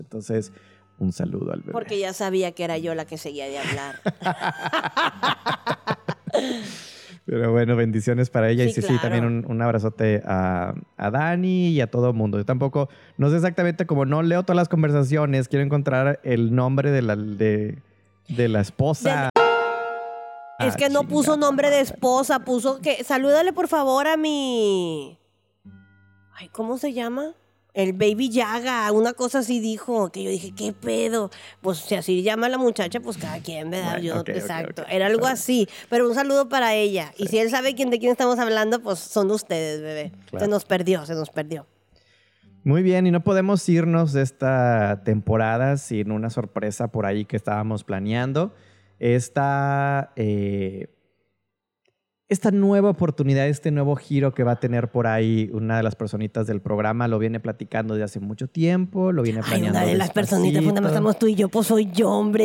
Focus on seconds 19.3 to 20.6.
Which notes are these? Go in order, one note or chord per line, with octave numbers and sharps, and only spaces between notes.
A#4 F5 G#5 E6